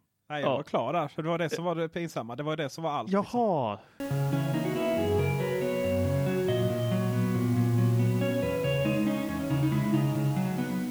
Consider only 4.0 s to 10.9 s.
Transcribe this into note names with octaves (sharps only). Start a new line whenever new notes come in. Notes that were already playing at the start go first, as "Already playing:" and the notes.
Already playing: C#4
C#3
E3 C#4
A#3 D#4
F#4
B3 E4
F#2 G#4
C#3 A#4
F#3 B4
B3 C#5
F#2
C#3
F#3
A#2 D#5
A#2
F#3
B3
A#2
A#2
F#3
B3
C#4 C#5
E2 B4
C#3 C#5
G#3 D#4
C#4 D#4
E2 C#4
C#3 D#4
D#4
G#3 E4
C#3 D#4
C#3
F#3
B3